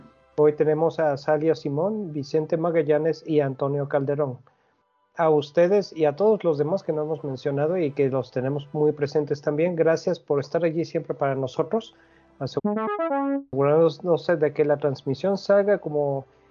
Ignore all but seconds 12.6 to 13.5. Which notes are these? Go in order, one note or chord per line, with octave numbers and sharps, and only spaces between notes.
G#3
A3
G#4
E4
C#4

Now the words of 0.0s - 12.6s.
Hoy tenemos a Salia Simón, Vicente Magallanes y Antonio Calderón. A ustedes y a todos los demás que no hemos mencionado y que los tenemos muy presentes también, gracias por estar allí siempre para nosotros